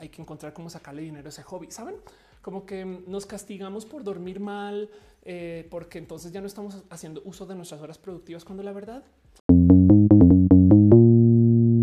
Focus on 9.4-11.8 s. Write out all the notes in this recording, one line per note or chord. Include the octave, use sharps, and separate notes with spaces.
F2
F#2
G#2
G#2
F2
F#2
F#2
G#2
A#2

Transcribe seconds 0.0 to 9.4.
hay que encontrar cómo sacarle dinero a ese hobby. Saben como que nos castigamos por dormir mal, eh, porque entonces ya no estamos haciendo uso de nuestras horas productivas, cuando la verdad